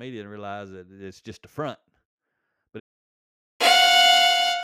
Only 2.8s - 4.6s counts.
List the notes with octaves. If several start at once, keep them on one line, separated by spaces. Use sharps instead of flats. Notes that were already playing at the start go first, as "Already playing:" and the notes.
F5 F#5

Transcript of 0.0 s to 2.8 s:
media and realize that it's just a front. But